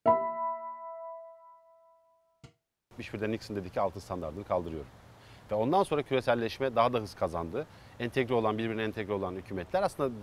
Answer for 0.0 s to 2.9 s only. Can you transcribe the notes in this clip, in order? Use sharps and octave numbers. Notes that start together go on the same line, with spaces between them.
E5 B5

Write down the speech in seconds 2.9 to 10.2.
71'de Nixon dedi ki altın standartını kaldırıyorum. Ve ondan sonra küreselleşme daha da hız kazandı. Entegre olan, birbirine entegre olan hükümetler aslında